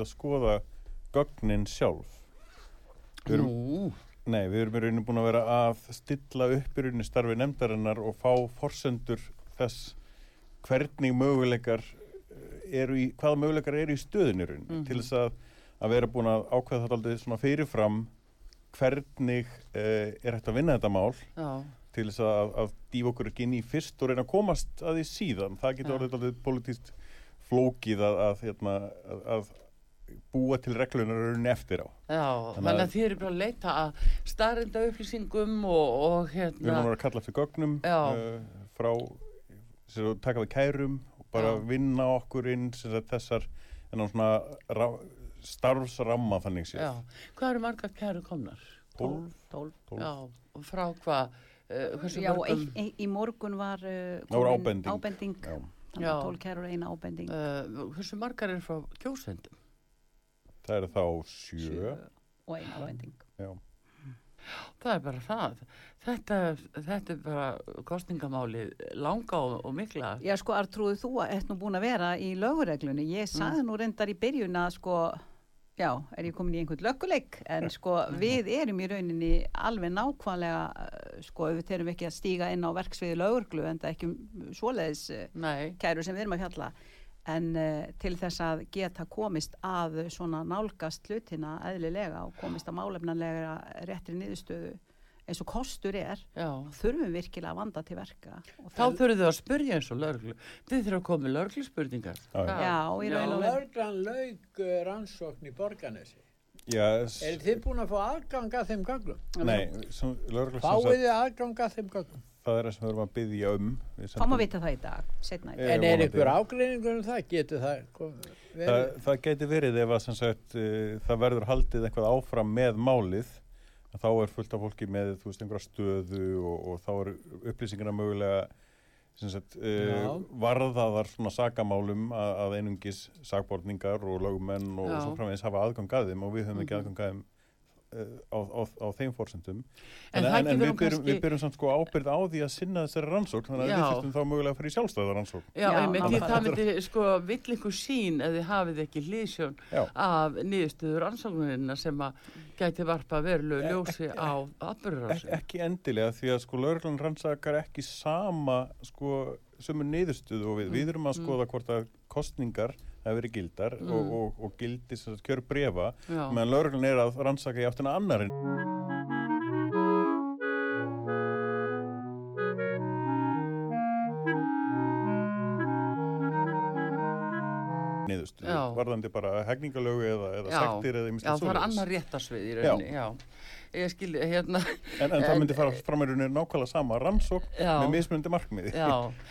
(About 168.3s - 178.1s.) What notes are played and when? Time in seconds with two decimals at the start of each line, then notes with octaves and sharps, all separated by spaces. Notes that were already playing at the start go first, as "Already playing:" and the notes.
Already playing: C#3
168.40 F#3 C#4
168.55 E4
168.62 D#4
168.72 C#3
168.84 C#4 E4
169.05 A#3 C#4 E4
169.27 D#4
169.39 B2 E4
169.49 D#4 F#4
169.71 F#3 E4 G#4
170.04 C#4
170.37 C#4 G#4 B4
170.71 A#2
171.03 A#3 G#4 B4
171.37 A#2
171.69 B3
172.02 B2
172.34 F#3 G#4 B4
172.57 A#4 C#5
172.68 B2
172.78 D#4
173.01 C#4
173.34 D#3
173.67 A#3
173.99 D#3
174.24 E4
174.32 C#4 D#4
174.65 B2
174.98 G#3
175.32 B2
175.56 E4
175.63 C#4 D#4
175.96 D#3
176.18 C#4
176.29 F#3 D#4
176.45 E4
176.51 D#4
176.62 D#3
176.73 C#4 E4
176.88 C#4
176.95 G#3 D#4
177.18 D#4
177.28 C#3 E4
177.39 D#4
177.61 E3